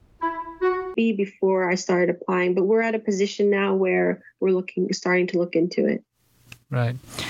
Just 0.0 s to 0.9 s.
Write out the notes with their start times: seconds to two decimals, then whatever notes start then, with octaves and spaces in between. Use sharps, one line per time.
0.21 E4
0.62 F#4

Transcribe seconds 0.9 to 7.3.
be before I started applying. But we're at a position now where we're looking starting to look into it. Right.